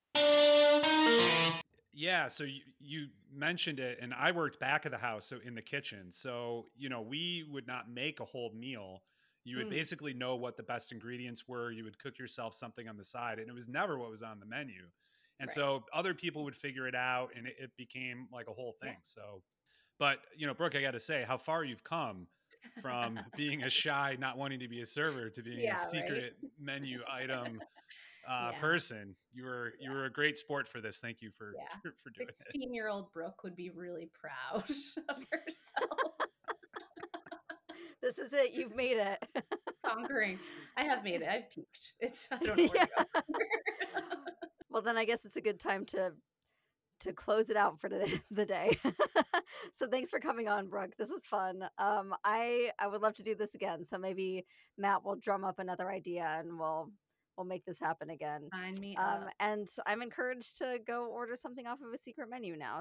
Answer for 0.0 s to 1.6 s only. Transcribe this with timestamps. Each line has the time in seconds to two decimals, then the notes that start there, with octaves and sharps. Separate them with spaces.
0.16 D4
0.84 D#4
1.06 A#3
1.19 F3
1.29 E3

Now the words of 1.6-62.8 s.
yeah. So you, you mentioned it, and I worked back of the house, so in the kitchen. So you know, we would not make a whole meal. You would Mm. basically know what the best ingredients were. You would cook yourself something on the side, and it was never what was on the menu. And Right. so other people would figure it out, and it, it became like a whole Yeah. thing. So, but you know, Brooke, I got to say, how far you've come from being a shy, not wanting to be a server, to being Yeah, a right? secret menu item uh, Yeah. person. You were you were a great sport for this. Thank you for Yeah. for, for doing it. 16 year old Brooke would be really proud of herself. This is it. You've made it. Conquering. I have made it. I've peaked. It's, I don't know where to go. Well, then I guess it's a good time to to close it out for the, the day. so thanks for coming on, Brooke. This was fun. Um, I I would love to do this again. So maybe Matt will drum up another idea and we'll we'll make this happen again. Sign me Um, up. and I'm encouraged to go order something off of a secret menu now.